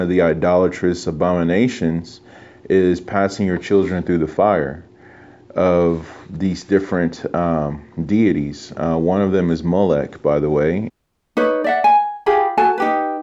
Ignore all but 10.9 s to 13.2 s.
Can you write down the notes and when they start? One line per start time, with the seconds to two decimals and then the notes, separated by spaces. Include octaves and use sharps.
11.37 D#4 B4 C#5
11.64 D5 E5 F#5
11.84 G#5
12.26 F4 G4 G#4 B5
12.57 F#4 A4 G#5 A5
12.78 D#4 G4 B4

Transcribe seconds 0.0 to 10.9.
of the idolatrous abominations is passing your children through the fire of these different um, deities. Uh, one of them is Molech, by the way.